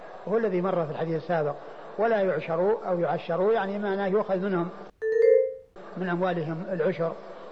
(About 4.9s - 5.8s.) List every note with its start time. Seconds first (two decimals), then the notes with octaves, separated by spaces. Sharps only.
5.02 A4
5.12 A#4
5.22 C5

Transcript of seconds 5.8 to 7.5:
من أموالهم العشر